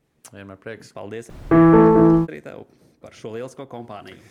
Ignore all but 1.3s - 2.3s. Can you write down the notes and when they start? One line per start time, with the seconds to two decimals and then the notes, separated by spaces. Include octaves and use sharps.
1.51 E3
1.73 A3
1.95 E3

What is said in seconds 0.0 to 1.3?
Vienmēr prieks. paldies